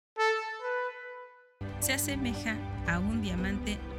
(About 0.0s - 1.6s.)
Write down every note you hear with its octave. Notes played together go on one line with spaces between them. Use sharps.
A4
B4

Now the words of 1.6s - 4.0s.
Se asemeja a un diamante